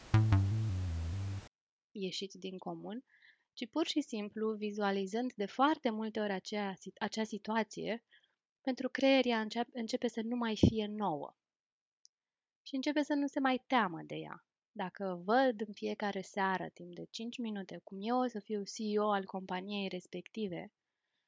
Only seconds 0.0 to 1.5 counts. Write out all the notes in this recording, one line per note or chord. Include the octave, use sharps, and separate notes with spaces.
A2
G2
A2
F#2
E2
G2